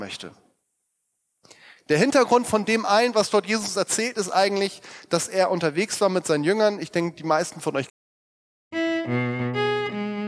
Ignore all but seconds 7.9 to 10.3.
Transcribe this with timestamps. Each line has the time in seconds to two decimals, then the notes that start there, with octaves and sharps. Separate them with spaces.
8.73 E4
9.09 B2
9.55 G#4
9.92 G#3